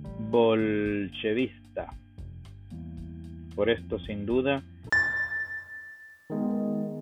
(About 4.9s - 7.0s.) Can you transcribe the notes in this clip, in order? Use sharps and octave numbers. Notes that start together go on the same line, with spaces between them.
A6
D#3 G#3 B3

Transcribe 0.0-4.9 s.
bolchevista. Por esto, sin duda,